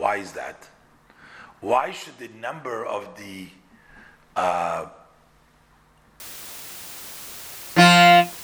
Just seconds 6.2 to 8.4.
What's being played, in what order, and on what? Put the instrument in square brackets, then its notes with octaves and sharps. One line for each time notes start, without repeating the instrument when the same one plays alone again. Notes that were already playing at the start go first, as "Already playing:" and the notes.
[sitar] F3 F4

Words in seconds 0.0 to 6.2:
Why is that? Why should the number of the uh,